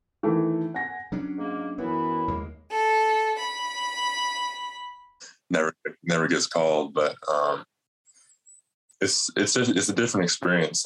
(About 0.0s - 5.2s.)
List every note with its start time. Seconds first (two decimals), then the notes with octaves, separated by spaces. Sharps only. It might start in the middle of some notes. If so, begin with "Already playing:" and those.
0.23 D#3 E3 A3
0.74 F#5 G#5 A#6
1.12 F#3 C#4 D4
1.38 G#2 A#3
1.78 F#2 E3 B3 E4
2.28 D#2 G#3 A#3
2.71 A4
3.38 B5